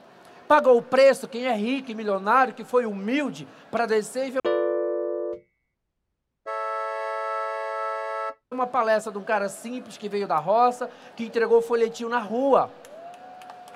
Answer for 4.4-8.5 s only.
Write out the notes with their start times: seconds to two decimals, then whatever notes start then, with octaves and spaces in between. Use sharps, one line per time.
4.45 F4 A4 B4 D5
6.46 A4 C#5 E5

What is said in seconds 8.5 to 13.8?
uma palestra de um cara simples que veio da roça, que entregou folhetinho na rua.